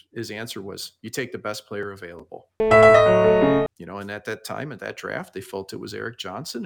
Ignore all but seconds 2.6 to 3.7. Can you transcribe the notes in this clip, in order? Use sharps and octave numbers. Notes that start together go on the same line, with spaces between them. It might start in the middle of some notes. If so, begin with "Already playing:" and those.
Already playing: A3
A2 E5
E5
A2
D#5
F#3
A3
C#3